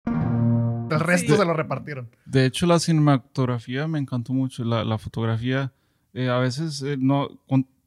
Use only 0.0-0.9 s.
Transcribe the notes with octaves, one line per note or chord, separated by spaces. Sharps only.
A#3
D#3
A#2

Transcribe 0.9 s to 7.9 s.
El resto se lo repartieron. De hecho, la cinematografía me encantó mucho. La, la fotografía, eh, a veces eh, no con-